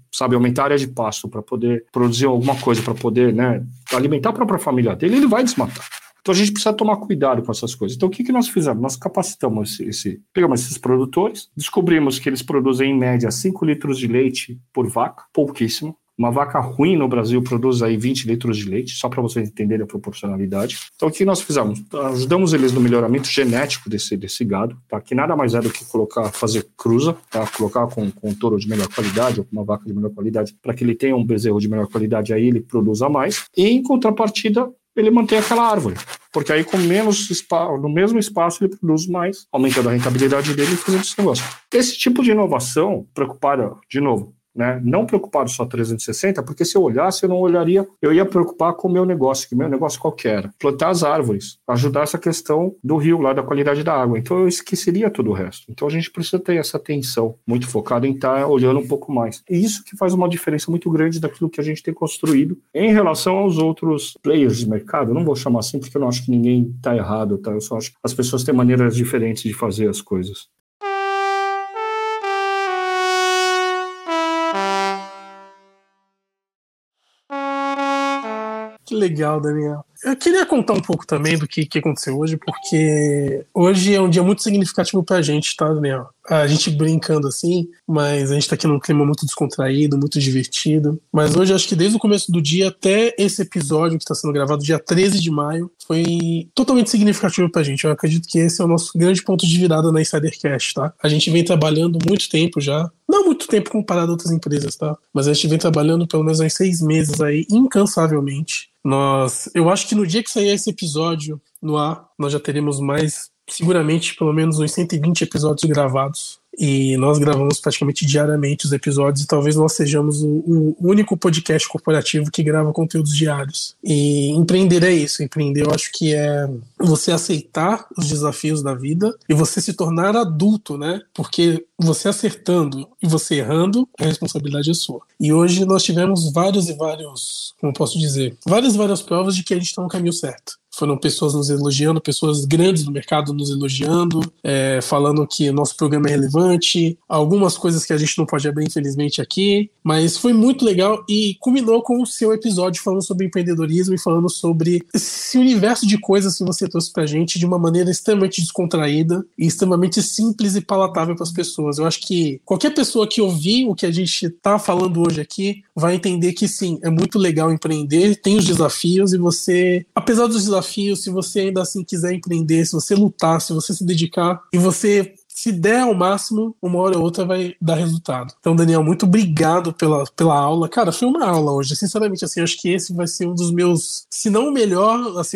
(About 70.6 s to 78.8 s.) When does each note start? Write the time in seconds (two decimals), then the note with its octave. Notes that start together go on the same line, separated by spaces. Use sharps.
70.83 G4
71.75 A4
72.22 G4
72.67 F#4
74.07 E4
74.53 G3
77.31 C#4
77.76 C#4
78.23 A3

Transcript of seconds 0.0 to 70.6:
sabe, aumentar a área de pasto para poder produzir alguma coisa, para poder, né, alimentar a própria família dele, ele vai desmatar. Então a gente precisa tomar cuidado com essas coisas. Então o que, que nós fizemos? Nós capacitamos esse, esse, pegamos esses produtores, descobrimos que eles produzem em média 5 litros de leite por vaca, pouquíssimo. Uma vaca ruim no Brasil produz aí 20 litros de leite, só para vocês entenderem a proporcionalidade. Então, o que nós fizemos? Ajudamos eles no melhoramento genético desse, desse gado, tá? que nada mais é do que colocar, fazer cruza, tá? colocar com, com um touro de melhor qualidade ou com uma vaca de melhor qualidade, para que ele tenha um bezerro de melhor qualidade, aí ele produza mais. E, em contrapartida, ele mantém aquela árvore. Porque aí, com menos espaço, no mesmo espaço, ele produz mais, aumentando a rentabilidade dele e fazendo esse negócio. Esse tipo de inovação, preocupada, de novo, né? Não preocupado só 360, porque se eu olhasse, eu não olharia, eu ia preocupar com o meu negócio, que meu negócio qualquer. Plantar as árvores, ajudar essa questão do rio, lá da qualidade da água. Então eu esqueceria todo o resto. Então a gente precisa ter essa atenção muito focada em estar tá olhando um pouco mais. E isso que faz uma diferença muito grande daquilo que a gente tem construído em relação aos outros players de mercado. Eu não vou chamar assim porque eu não acho que ninguém está errado, tá? Eu só acho que as pessoas têm maneiras diferentes de fazer as coisas.